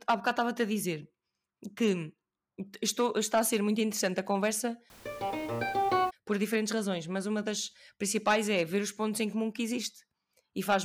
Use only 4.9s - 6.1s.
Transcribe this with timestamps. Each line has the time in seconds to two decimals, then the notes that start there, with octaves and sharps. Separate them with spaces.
5.05 D5
5.21 G3
5.33 D#4
5.49 A#2
5.61 G5
5.75 G4
5.91 F#4